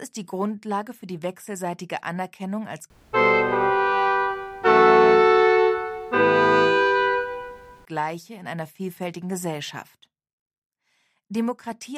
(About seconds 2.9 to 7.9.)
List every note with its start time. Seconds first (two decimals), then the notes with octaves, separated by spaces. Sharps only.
3.13 B2 G3 B3 A4 C5
3.51 G4 B4
4.64 F#2 E3 A3 F#4 A4
6.13 A2 E3 B3 G4 B4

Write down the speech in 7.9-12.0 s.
Gleiche in einer vielfältigen Gesellschaft. Demokratie